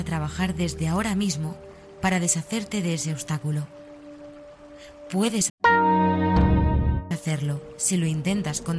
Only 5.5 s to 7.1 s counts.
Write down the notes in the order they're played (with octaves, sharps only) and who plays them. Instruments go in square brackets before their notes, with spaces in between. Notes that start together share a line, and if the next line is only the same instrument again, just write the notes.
[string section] F#2 D#4 [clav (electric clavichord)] A#4
[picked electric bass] D#1 C#2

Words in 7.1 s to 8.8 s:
hacerlo si lo intentas con